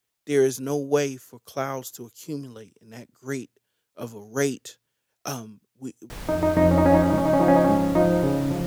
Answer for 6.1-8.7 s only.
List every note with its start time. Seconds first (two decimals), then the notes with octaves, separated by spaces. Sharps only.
6.29 F2 D#4
6.43 D#4
6.57 F2 D#4
6.71 C#4
6.78 D#4
6.85 F3 C#4
6.94 D#4
7.02 C#4
7.10 C#2 D#4
7.18 C#4
7.26 D#4
7.33 C#4
7.40 F3 D#4
7.48 C#4
7.56 D#4
7.64 G#2 C#4
7.95 F3 D#4
8.23 C#3
8.51 F3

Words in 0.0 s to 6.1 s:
there is no way for clouds to accumulate in that great of a rate. Um, we,